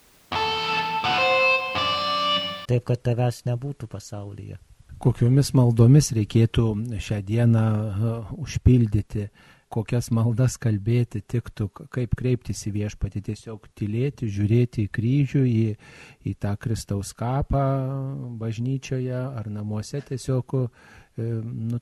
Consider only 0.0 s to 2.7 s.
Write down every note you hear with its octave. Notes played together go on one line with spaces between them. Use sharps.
E2 A4
A2 F#5
C5
F#2 D5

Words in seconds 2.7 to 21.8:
taip, kad tavęs nebūtų pasaulyje kokiomis maldomis reikėtų šią dieną užpildyti, kokias maldas kalbėti tiktų, kaip kreiptis į viešpatį, tiesiog tylėti, žiūrėti į kryžių, į, į tą Kristaus kapą bažnyčioje ar namuose tiesiog, e, nu,